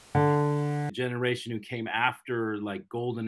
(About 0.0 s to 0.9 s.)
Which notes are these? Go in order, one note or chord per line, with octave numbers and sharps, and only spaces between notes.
D3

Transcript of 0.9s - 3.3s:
generation who came after like golden